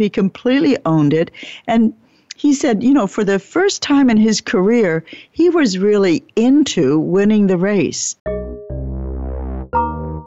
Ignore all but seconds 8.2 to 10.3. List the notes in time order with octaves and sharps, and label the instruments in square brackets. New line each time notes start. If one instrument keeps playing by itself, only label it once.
[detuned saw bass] B1 [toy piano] G#4 D#5
[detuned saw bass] C2 [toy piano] D5
[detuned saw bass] D#2 [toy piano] B4 A#5 D6